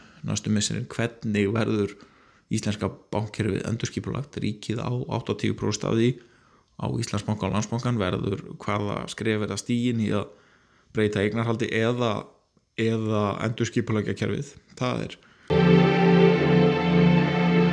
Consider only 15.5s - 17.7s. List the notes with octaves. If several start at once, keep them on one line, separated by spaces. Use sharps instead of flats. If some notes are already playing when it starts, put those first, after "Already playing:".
Already playing: E2 D3 F3 G4 A4
A4
E2 D3 F3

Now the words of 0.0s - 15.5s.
næstu missininn hvernig verður íslenska bankkerfið endurskipulagt? Ríkið á 80% af því á Íslandsbanka og Landsbankan verður hvaða skref er að stígin í að breyta eignarhaldi eða, eða endurskipulækja kerfið það er